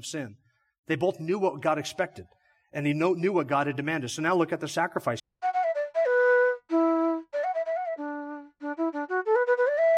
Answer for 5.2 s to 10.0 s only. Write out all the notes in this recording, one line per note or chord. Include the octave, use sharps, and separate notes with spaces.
F#5
F#5
E5
D5
E5
B4
E4
D5
F#5
E5
E5
F#5
E5
D4
D4
E4
D4
F#4
A4
B4
B4
B4
D5
E5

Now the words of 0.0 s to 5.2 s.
of sin. They both knew what God expected. And he knew what God had demanded. So now look at the sacrifice.